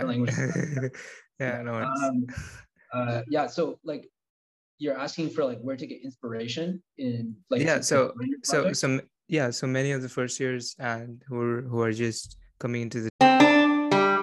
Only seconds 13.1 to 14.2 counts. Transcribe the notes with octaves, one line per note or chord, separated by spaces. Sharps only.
C4
D4
G3